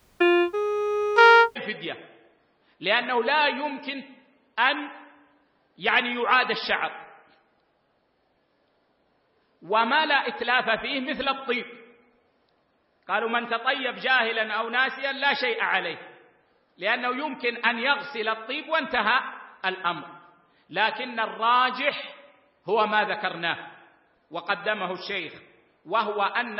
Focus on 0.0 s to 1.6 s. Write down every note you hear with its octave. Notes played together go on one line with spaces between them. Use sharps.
F4
G#4
A#4